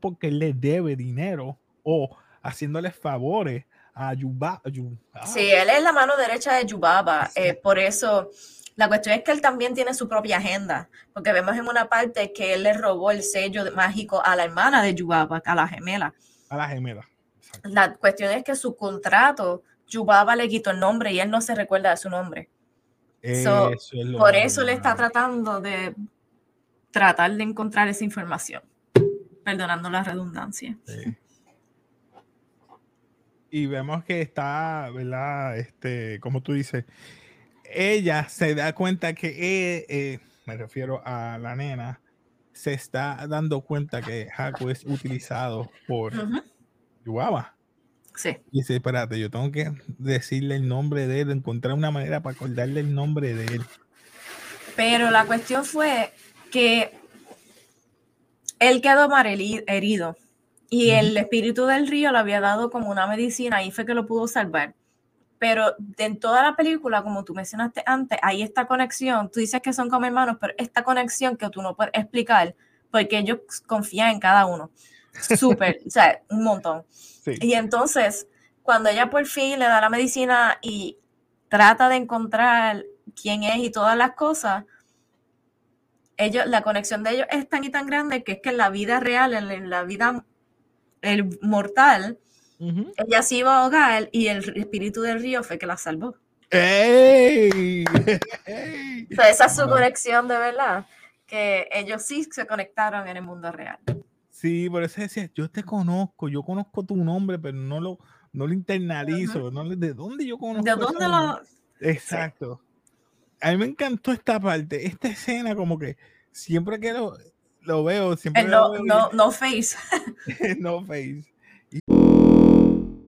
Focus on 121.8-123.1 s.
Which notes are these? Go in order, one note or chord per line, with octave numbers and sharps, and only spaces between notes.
E1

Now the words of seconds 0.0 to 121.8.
porque él le debe dinero o haciéndole favores a Yuba. Yu- ah, Sí, él es la mano derecha de Yubaba. eh, por eso, la cuestión es que él también tiene su propia agenda, porque vemos en una parte que él le robó el sello mágico a la hermana de Yubaba, a la gemela. a la gemela. Exacto. La cuestión es que su contrato, Yubaba le quitó el nombre y él no se recuerda de su nombre. So, Eso es lo Por eso le está tratando de tratar de encontrar esa información, perdonando la redundancia. Sí. Y vemos que está, ¿verdad? Este, como tú dices, ella se da cuenta que, eh, eh, me refiero a la nena, se está dando cuenta que Haku es utilizado por Yuaba. Sí, Y dice, espérate, yo tengo que decirle el nombre de él, encontrar una manera para acordarle el nombre de él. pero la cuestión fue que él quedó mal heri- herido y el espíritu del río le había dado como una medicina y fue que lo pudo salvar. Pero en toda la película, como tú mencionaste antes, hay esta conexión. Tú dices que son como hermanos, pero esta conexión que tú no puedes explicar porque ellos confían en cada uno. Súper, o sea, un montón. Sí. Y entonces, cuando ella por fin le da la medicina y trata de encontrar quién es y todas las cosas, ellos, la conexión de ellos es tan y tan grande que es que en la vida real, en, en la vida el mortal, Ujú. ella se iba a ahogar y el espíritu del río fue que la salvó. ¡Ey! ¡Ey! O sea, esa es su conexión de verdad, que ellos sí se conectaron en el mundo real. Sí, por eso decía, yo te conozco, yo conozco tu nombre, pero no lo, no lo internalizo, no le- ¿de dónde yo conozco? ¿De dónde lo...? Exacto. A mí me encantó esta parte, esta escena como que siempre que lo, lo veo, siempre El lo no, veo y- no, no face. no face. Y